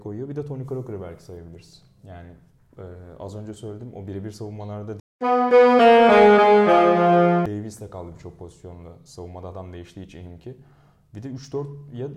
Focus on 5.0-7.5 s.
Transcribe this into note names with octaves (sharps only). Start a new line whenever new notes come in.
B3
B3
A#3
G#3
G#3
F3
F3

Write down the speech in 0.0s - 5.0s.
koyuyor. Bir de Tony Crocker'ı belki sayabiliriz. Yani e, az önce söyledim o birebir savunmalarda